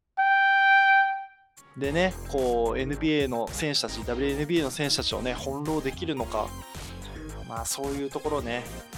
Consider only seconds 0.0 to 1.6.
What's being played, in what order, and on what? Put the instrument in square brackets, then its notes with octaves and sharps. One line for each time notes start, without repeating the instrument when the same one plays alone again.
[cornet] G5